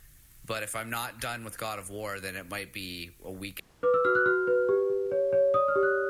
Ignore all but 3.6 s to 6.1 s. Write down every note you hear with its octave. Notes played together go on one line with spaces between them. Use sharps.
B4 D6
E6
F#4 F6
F#6
F#4 F6
B4
G4
G4
C#5
C#5
D5 D#6
F6
G4
F#6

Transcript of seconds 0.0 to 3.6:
But if I'm not done with God of War, then it might be a week